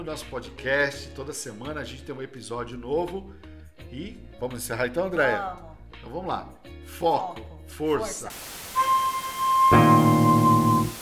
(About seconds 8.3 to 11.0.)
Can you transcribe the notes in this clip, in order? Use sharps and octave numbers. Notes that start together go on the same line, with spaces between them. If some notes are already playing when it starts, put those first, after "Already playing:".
C6
A1 A#2 D#3